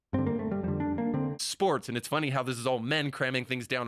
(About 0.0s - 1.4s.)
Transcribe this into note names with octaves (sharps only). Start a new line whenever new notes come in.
G2 C4
D3
A#3
A3
G3
F2 D3 G3
D4
A#3
D3 C4